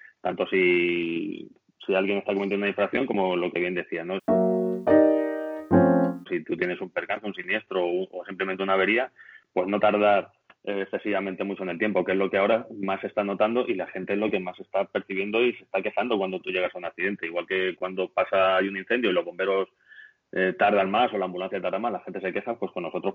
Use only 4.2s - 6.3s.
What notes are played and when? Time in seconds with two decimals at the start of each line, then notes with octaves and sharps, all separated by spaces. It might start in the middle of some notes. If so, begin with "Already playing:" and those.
4.28 F#3 A#3 F#4 E5
4.87 D#4 G4 A#4 D5 D#5
5.71 F3 A3 C4 C#4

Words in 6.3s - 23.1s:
Si tú tienes un percance, un siniestro o, simplemente una avería, pues no tardar eh, excesivamente mucho en el tiempo, que es lo que ahora más se está notando y la gente es lo que más está percibiendo y se está quejando cuando tú llegas a un accidente. Igual que cuando pasa hay un incendio y los bomberos eh, tardan más o la ambulancia tarda más, la gente se queja, pues con nosotros